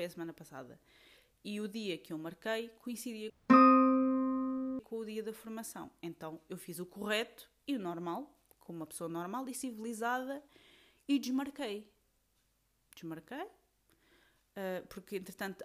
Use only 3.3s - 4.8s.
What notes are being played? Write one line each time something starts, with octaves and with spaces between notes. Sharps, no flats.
C4 D#6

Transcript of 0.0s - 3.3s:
a semana passada. E o dia que eu marquei coincidia